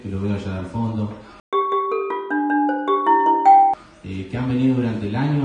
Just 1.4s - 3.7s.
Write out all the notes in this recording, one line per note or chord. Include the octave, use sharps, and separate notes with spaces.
G4
G4
A4
F4
D4
D4
C5
G4
E4
E4
G5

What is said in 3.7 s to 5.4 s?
eh, que han venido durante el año